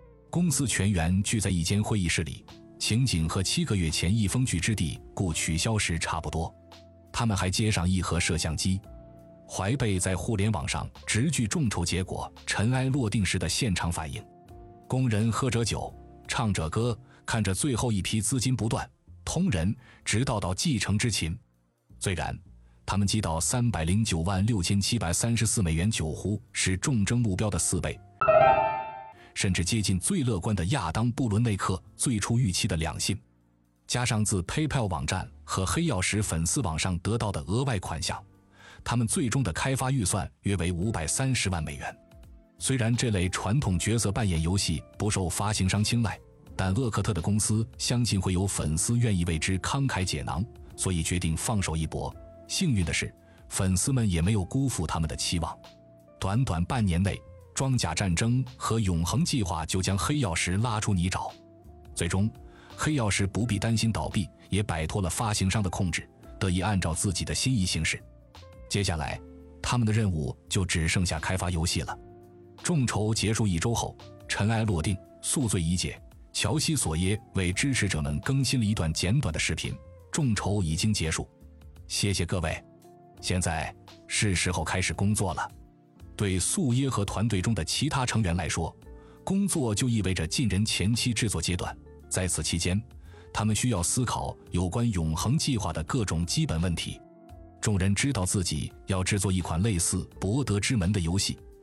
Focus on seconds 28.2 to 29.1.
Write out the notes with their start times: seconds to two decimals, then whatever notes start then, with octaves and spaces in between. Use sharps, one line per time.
28.21 E6
28.28 D#5
28.34 F5
28.41 G5
28.47 A5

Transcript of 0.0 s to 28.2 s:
公司全员聚在一间会议室里，情景和七个月前一封据之地故取消时差不多。他们还接上一盒摄像机，怀贝在互联网上直据众筹结果尘埃落定时的现场反应。工人喝着酒，唱着歌，看着最后一批资金不断通人，直到到继承之情。虽然他们积到三百零九万六千七百三十四美元，酒壶是众争目标的四倍，